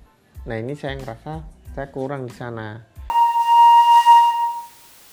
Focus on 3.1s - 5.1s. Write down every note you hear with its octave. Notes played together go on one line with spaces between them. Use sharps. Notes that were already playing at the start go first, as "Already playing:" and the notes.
Already playing: A#5
A#5